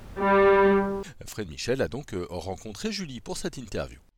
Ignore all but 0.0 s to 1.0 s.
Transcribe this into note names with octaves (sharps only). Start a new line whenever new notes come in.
G3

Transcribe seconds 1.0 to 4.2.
Fred Michel a donc euh, rencontré Julie pour cette interview.